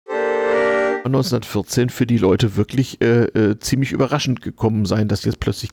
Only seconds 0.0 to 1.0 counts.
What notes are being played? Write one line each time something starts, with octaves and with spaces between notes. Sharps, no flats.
A#3 D4 G4 A4 C5
A#4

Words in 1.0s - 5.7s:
1914 für die Leute wirklich äh, äh, ziemlich überraschend gekommen sein, dass jetzt plötzlich